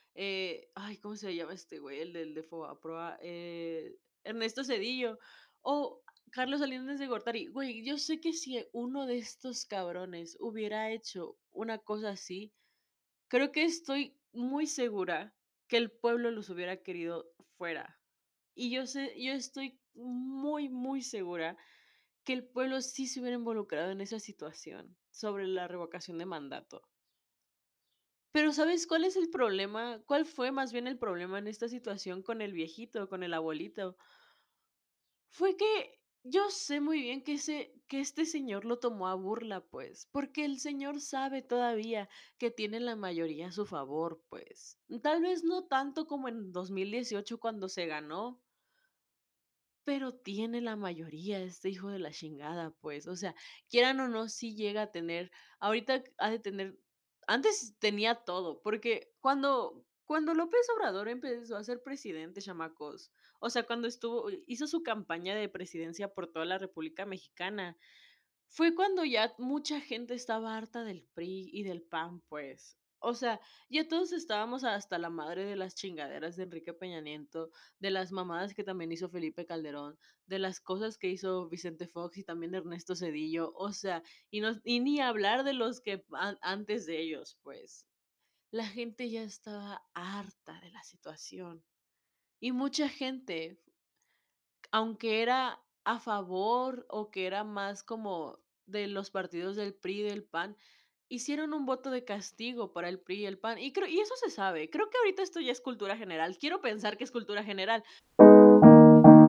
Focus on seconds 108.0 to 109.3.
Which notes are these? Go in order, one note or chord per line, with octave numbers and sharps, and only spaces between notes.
G#3 B3 D#4 G#4
D#3 A#3 D#4
D#3 A#3 D#4